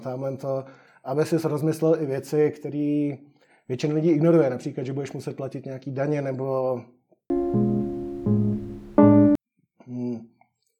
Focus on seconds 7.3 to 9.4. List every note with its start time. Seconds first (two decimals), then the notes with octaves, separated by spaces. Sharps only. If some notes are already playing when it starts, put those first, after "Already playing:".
Already playing: C#4 F4
7.54 B2 G#3
8.26 A2 G#3
8.98 A2 G#3 D4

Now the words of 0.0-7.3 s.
tamhle to, aby si rozmyslel i věci, které většina lidí ignoruje. Například, že budeš muset platit nějaký daně nebo...